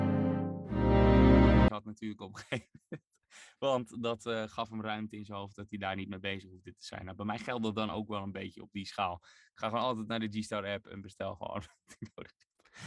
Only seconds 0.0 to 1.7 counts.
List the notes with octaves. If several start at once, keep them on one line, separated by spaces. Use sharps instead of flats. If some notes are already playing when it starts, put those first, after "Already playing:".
Already playing: G2 D3 F3 G#3 C4
C2 A#2 G3 C4 D#4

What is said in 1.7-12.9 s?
had natuurlijk op een gegeven moment. Want dat uh, gaf hem ruimte in zijn hoofd dat hij daar niet mee bezig hoefde te zijn. Nou, bij mij geldt dat dan ook wel een beetje op die schaal. Ik ga gewoon altijd naar de G-Star app en bestel gewoon wat ik nodig heb.